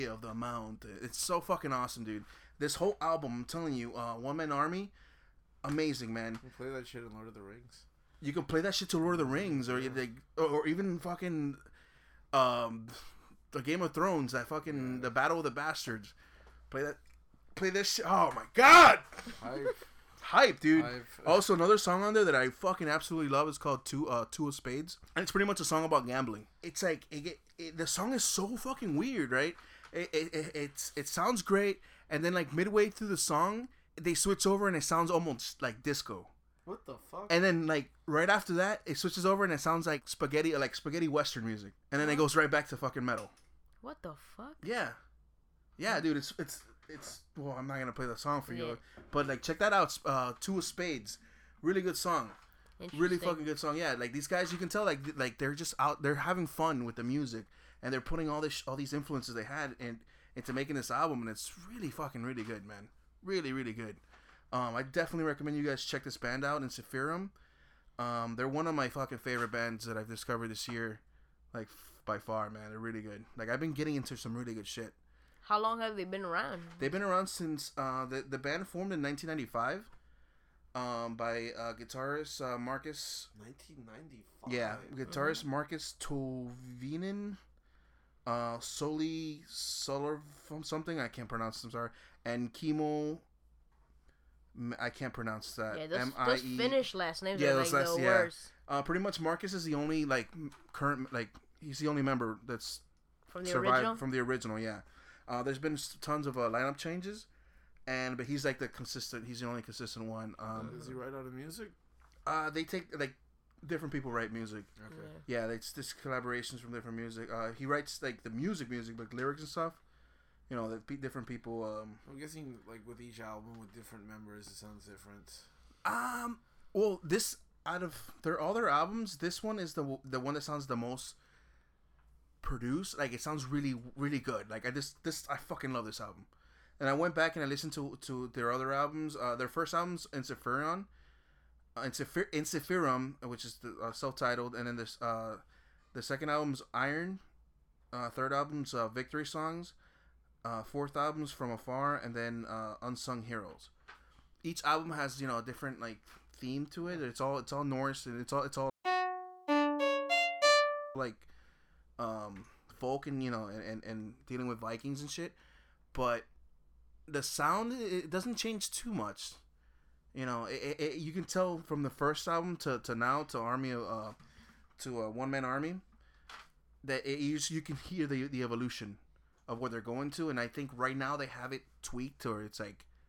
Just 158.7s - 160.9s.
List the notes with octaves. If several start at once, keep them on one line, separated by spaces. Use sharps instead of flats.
F#4
D4
C#5
F5
D5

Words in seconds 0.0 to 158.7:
of the mount. It's so fucking awesome, dude. This whole album, I'm telling you, uh, One Man Army, amazing, man. We'll play that shit in Lord of the Rings. You can play that shit to Lord of the Rings, or like, or, even fucking, um, the Game of Thrones, that fucking the Battle of the Bastards. Play that, play this shit. Oh my god, Hype. hype, dude. Hype. Also, another song on there that I fucking absolutely love is called Two uh Two of Spades, and it's pretty much a song about gambling. It's like it, get- it, the song is so fucking weird, right? It, it, it it's it sounds great, and then like midway through the song, they switch over and it sounds almost like disco. What the fuck? And then like right after that, it switches over and it sounds like spaghetti, like spaghetti western music, and then it goes right back to fucking metal. What the fuck? Yeah, yeah, dude. It's it's it's. Well, I'm not gonna play the song for Yeah. you, but like check that out. Uh, Two of Spades, really good song. Really fucking good song. Yeah, like these guys, you can tell like like they're just out, they're having fun with the music, and they're putting all this all these influences they had in, into making this album, and it's really fucking really good, man. Really really good. Um, I definitely recommend you guys check this band out Ensiferum. Um, they're one of my fucking favorite bands that I've discovered this year, like f- by far, man. They're really good. Like I've been getting into some really good shit. How long have they been around? They've been around since uh, the the band formed in 1995. Um, by uh, guitarist uh, Marcus 1995. yeah, guitarist Markus Toivonen, uh, Soli Solar from something I can't pronounce. I'm sorry, and Kimo M- I can't pronounce that. Yeah, those, M I those. Finnish last names Yeah, are like those last- the yeah. worst Uh, pretty much Marcus is the only like current like he's the only member that's from the survived original. from the original. Yeah, uh, there's been tons of uh, lineup changes, and but he's like the consistent. He's the only consistent one. Um, Does he write out of music? uh, they take like different people write music. Okay. Yeah, it's just collaborations from different music. Uh, he writes like the music, music, like lyrics and stuff. You know, different people. Um, I'm guessing like with each album with different members, it sounds different. um, well, this out of their all their albums, this one is the the one that sounds the most produced. Like it sounds really, really good. Like I just this I fucking love this album. And I went back and I listened to to their other albums. Uh, their first albums, Encepherion, uh, Ensiferum, which is the uh, self-titled, and then this uh, the second album's Iron. Uh, third album's uh, Victory Songs. Uh, fourth album's From Afar, and then uh, Unsung Heroes. Each album has you know a different like theme to it. It's all it's all Norse and it's all it's all